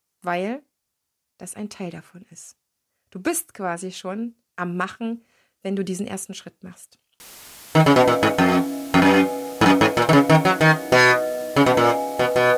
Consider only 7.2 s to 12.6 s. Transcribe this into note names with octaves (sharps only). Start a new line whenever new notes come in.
D#3
C#3
B2
A#2
G#2
F2
F2
F#2
G#2
F#2
G#2
A#2
D#3
C#3
D#3
F#3
D#3
B2
C#3
B2
A#2
B2
B2